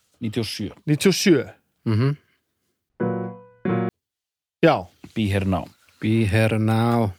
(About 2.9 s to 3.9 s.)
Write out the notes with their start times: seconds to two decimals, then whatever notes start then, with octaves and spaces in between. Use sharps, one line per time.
3.00 A#2 F#3 B4
3.65 A#2 F#3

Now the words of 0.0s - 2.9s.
97, 97? Mm